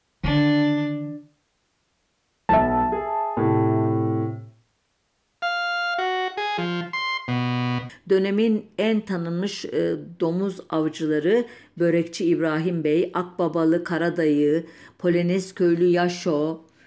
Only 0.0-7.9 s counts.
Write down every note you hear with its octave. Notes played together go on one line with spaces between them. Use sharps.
D3 D#3 D4
B1 B3 E5 A5
G#4
A2 C3
F5
F#4
G#4
F3
C6
B2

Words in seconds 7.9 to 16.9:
Dönemin en tanınmış e, domuz avcıları Börekçi İbrahim Bey, Akbabalı Karadayı, Polonez köylü Yaşo,